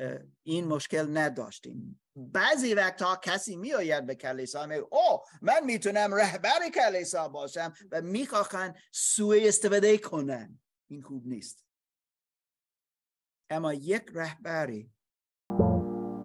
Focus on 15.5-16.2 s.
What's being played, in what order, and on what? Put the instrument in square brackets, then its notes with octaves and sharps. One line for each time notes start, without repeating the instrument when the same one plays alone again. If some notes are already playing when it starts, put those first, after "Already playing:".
Already playing: [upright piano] A#1 A#2 G3 A#3
[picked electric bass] F2 A2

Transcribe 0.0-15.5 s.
این مشکل نداشتیم. بعضی وقتها کسی میآید به کلیسا میگه او من می‌تونم رهبر کلیسا باشم و می‌خواهند سوء استفاده کنن این خوب نیست. اما یک رهبری